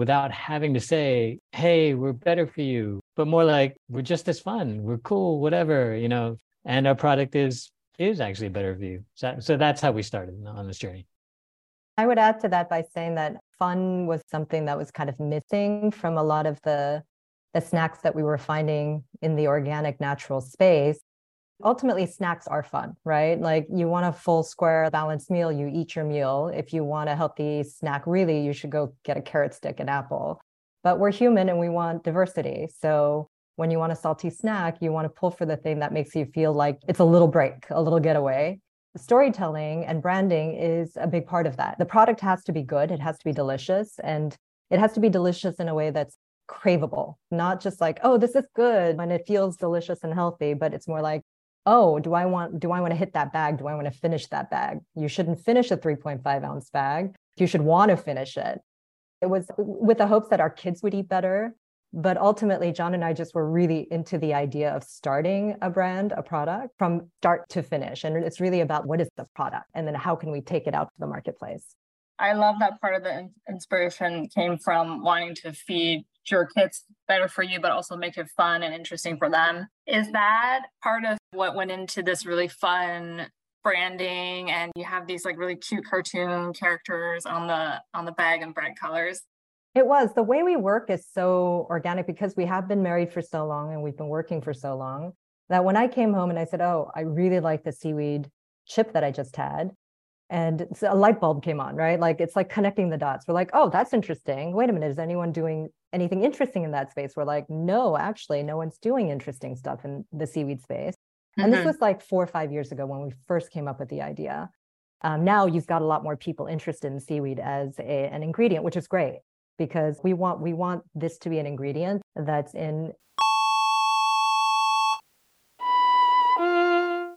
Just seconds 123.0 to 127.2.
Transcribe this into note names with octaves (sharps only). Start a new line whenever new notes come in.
A5 C#6
B5
F4